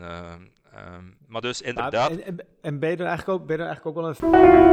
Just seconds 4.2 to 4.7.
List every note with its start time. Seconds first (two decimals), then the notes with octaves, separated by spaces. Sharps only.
4.22 E4
4.33 F#4
4.43 F4
4.53 E4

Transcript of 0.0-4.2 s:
Um, maar dus inderdaad. en, en, en, ben, je dan eigenlijk ook, ben je dan eigenlijk ook wel een